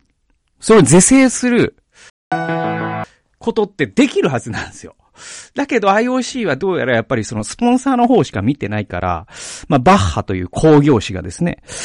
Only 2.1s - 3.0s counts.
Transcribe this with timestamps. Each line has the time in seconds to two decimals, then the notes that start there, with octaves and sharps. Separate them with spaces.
2.32 E3 F#5
2.49 E3
2.64 A2
2.81 A2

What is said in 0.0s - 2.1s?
それを是正する